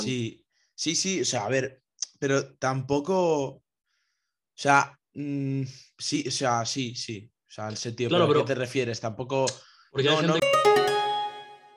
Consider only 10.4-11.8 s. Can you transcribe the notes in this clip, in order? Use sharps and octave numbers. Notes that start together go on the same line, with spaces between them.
C#5
D#5
G#4
F#4
G#5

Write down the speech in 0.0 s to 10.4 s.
Sí, sí, sí, o sea, a ver, pero tampoco, o sea, mm, sí, o sea, sí, sí, o sea, el sentido, Claro, pero ¿a qué te refieres? Tampoco, Porque no, no me